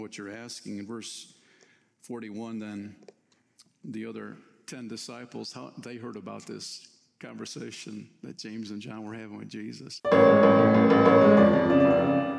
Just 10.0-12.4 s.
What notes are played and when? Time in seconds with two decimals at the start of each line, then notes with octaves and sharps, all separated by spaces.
10.05 D5
10.12 A1 C#5
10.27 G#3
10.43 A1
10.58 A2
10.74 A1
10.90 A1
11.05 A1 C#5
11.21 G#3
11.37 F2 D5
11.53 F2
11.70 C#3 D5
11.80 D5
11.84 F1
11.90 D5
12.00 C#3